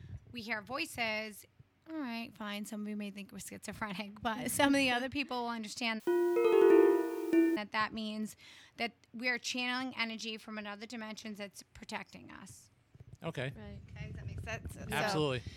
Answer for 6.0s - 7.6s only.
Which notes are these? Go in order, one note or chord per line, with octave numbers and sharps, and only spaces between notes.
F4
A#4
A4
G4
F4
E4
E4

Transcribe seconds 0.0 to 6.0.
we hear voices. All right, fine. Some of you may think we're schizophrenic, but some of the other people will understand